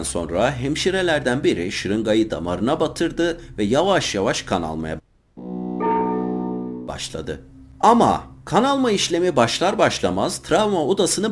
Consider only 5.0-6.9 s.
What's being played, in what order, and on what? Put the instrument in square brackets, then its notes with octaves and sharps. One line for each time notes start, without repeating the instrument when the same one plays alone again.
[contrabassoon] B1
[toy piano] E4 A4